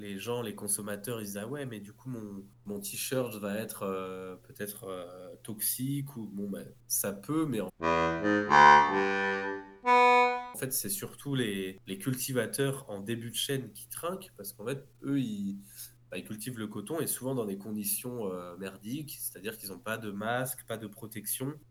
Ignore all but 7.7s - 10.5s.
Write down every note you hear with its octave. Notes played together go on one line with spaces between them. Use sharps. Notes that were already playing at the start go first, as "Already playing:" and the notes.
E2
G#2
D2
G2
B3